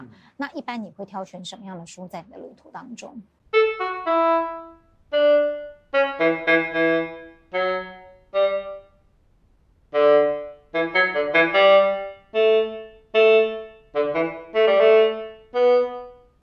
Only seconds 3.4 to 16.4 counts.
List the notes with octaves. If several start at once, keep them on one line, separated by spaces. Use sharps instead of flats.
A4
F#4
E4
D4
C#4
E3
E3
E3
F#3
G3
D3
E3
F#3
D3
E3
G3
A3
A3
D3
E3
A3
G3
A3
B3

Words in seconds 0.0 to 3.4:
嗯，那一般你会挑选什么样的书在你的旅途当中？